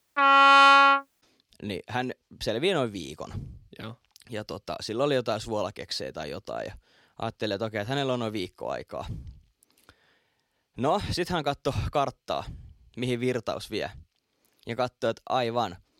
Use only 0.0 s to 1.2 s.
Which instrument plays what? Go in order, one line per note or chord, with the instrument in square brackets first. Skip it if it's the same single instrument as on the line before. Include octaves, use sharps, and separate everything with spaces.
[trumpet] C#4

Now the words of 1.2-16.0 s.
niin hän selviää noin viikon. Joo. Ja tota, sillä oli jotain suolakeksejä tai jotain. Ja ajattelin, että okei, että hänellä on noin viikko aikaa. No, sitten hän katsoi karttaa, mihin virtaus vie. Ja katsoi, että aivan,